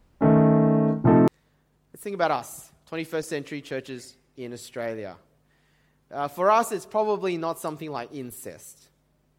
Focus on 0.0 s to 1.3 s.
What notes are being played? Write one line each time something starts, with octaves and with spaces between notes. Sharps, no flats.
D#3 A3 C#4
C3 F3 A3 D#4 A4